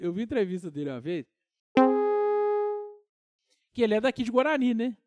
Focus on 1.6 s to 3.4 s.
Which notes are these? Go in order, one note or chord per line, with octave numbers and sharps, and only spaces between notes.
C4 G#4